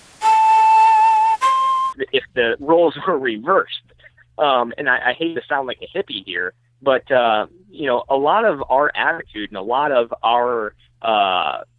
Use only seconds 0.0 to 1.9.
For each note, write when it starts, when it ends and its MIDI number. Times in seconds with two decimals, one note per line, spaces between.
0.23 1.34 81
1.42 1.87 84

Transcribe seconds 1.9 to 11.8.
the, if the roles were reversed. Um, and I, I hate to sound like a hippie here, but uh, you know, a lot of our attitude and a lot of our uh,